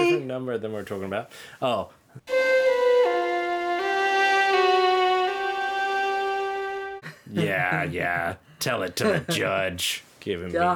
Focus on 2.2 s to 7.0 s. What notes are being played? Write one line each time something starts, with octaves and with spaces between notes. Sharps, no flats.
C5
B4
F4
G4
F#4
G4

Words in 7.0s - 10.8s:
yeah, yeah. Tell it to the judge. Giving Yeah.